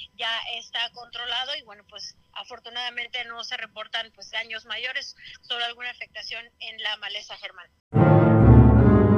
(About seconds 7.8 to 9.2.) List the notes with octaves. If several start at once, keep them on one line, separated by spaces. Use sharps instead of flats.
A2 D#3 F3
C#2 B2 A3
G2 B2 G#3